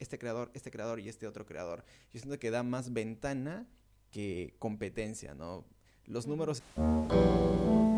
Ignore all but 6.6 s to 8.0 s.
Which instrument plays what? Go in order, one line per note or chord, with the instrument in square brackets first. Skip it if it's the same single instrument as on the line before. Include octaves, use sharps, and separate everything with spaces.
[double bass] D#2
[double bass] A#1 F#3 [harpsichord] E2 G2
[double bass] A3